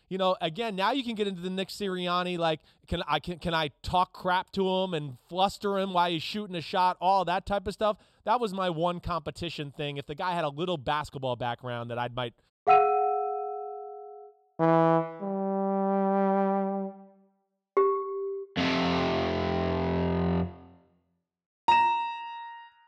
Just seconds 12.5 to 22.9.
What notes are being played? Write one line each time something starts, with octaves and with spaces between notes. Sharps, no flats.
G#4 F5 F#5 E6 D#7
E3
G3
G4
F2 C3
A#5 E7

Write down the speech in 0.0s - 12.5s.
You know, again, now you can get into the Nick Sirianni, like, can I can, can I talk crap to him and fluster him while he's shooting a shot, all that type of stuff. That was my one competition thing. If the guy had a little basketball background that I might